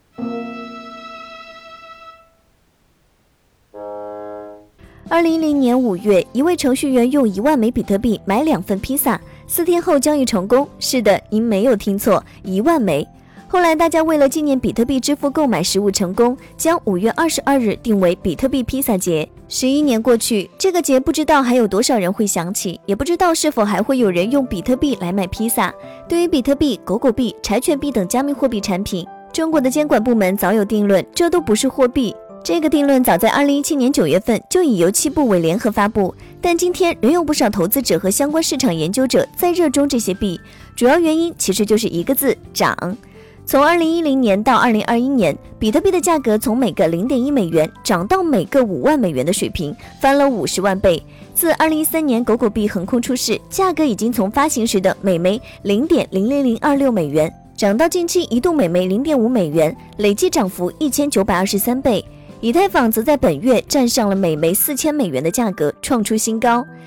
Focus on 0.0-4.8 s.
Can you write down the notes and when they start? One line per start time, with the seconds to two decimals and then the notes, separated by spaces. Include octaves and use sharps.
0.18 A#3 C4 E5 E6
3.74 G#2